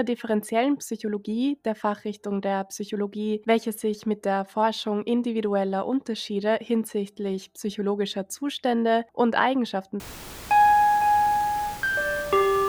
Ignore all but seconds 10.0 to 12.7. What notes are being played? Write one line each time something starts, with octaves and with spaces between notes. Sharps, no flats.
G#5
G#5
G6
D5
G4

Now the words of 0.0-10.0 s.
differenziellen Psychologie, der Fachrichtung der Psychologie, welche sich mit der Forschung individueller Unterschiede hinsichtlich psychologischer Zustände und Eigenschaften